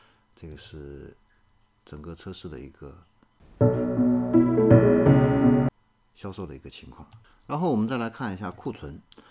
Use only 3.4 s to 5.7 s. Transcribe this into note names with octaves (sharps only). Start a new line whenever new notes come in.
B1 A4
B2
B2 E4
A3
B1
G#3
C#2
B2